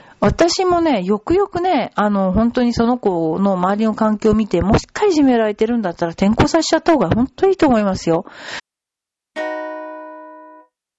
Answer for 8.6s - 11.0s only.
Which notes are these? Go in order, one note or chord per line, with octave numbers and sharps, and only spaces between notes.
D#4 F#4 B4